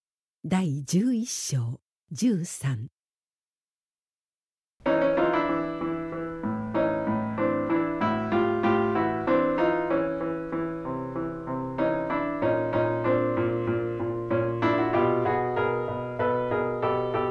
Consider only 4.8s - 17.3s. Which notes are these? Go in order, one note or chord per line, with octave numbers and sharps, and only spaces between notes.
E3 C#4 D#4
C#4
E3 D#4 F4
D4 E4
E3
E3
E3
A2
E3 C#4 D#4
A2
E3 C4 D4
E3 D4 E4
A2 E4 F#4
A2 F4 G4
A2 F4 G4
E3 E4 F#4
E3 C4 D4
E3 D#4 F4
E3 C#4
E3
E3
C3
E3
C3
E3 C#4 D#4
E3 D4 E4
A#2 C#4 D#4
A#2 C#4 D#4
A#2 C4 D4
A#2
A#2
A#2
A#2 C#4
A#2 D4 E4
E4 F#4
B2 F4 G4
B2 F#4 G#4
B2 G#4 A#4
B2
B2 A4 B4
B2 G#4 A#4
B2 G4 A4
B2 G4 A4